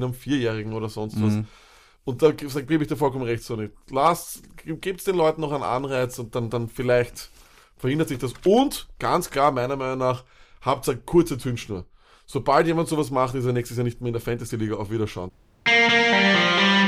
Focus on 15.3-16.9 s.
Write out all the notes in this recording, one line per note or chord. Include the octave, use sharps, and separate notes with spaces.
A#3
A#3
G3
F3
G3